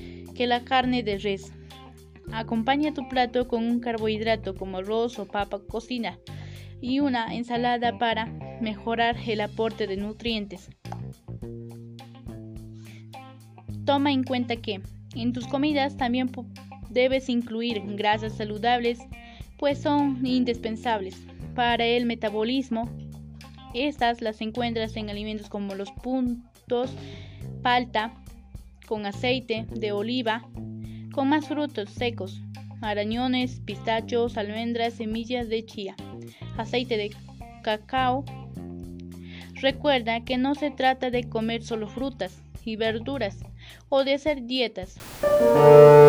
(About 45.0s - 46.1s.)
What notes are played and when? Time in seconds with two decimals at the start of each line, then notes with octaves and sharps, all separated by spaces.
45.23 D5
45.40 A#3
45.55 D3 D5
45.71 D5
45.87 A4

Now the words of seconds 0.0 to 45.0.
que la carne de res. Acompaña tu plato con un carbohidrato como arroz o papa cocina y una ensalada para mejorar el aporte de nutrientes. Toma en cuenta que en tus comidas también debes incluir grasas saludables, pues son indispensables para el metabolismo. Estas las encuentras en alimentos como los puntos, palta, con aceite de oliva, con más frutos secos, arañones, pistachos, almendras, semillas de chía, aceite de cacao. Recuerda que no se trata de comer solo frutas y verduras, o de hacer dietas.